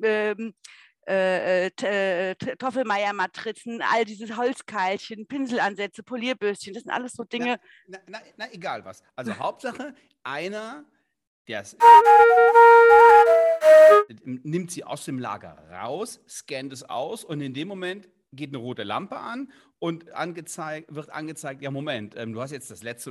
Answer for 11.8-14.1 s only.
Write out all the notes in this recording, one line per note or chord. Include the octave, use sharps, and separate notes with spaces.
A#4 A#5
G#4
A#4 G#5
A#4
F#5
A#4
G#5
A#4 A#5
G#5
A#5
G#5
E5
D#5
G#4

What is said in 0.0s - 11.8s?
Ähm, äh, äh, Toffelmeier-Matrizen, all diese Holzkeilchen, Pinselansätze, Polierbürstchen, das sind alles so Dinge. Na, na, na, na egal was. Also Hauptsache, einer der